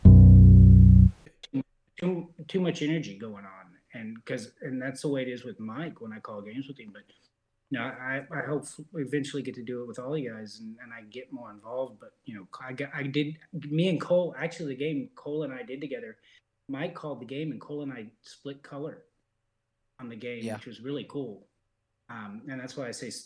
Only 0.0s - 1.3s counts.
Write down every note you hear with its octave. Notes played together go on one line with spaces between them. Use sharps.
B1 F#2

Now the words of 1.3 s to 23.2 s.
too, too, too much energy going on, and because and that's the way it is with Mike when I call games with him. But you know, I I hope eventually get to do it with all you guys, and, and I get more involved. But you know, I got I did me and Cole actually the game Cole and I did together. Mike called the game, and Cole and I split color on the game, yeah. which was really cool. Um, and that's why I say